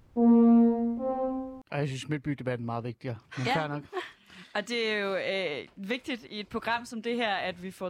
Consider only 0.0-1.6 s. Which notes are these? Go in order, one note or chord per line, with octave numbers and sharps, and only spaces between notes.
A#3
C4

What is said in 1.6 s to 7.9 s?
Og jeg synes, Midtby-debatten er meget vigtigere. Men ja. nok. Og det er jo øh, vigtigt i et program som det her, at vi får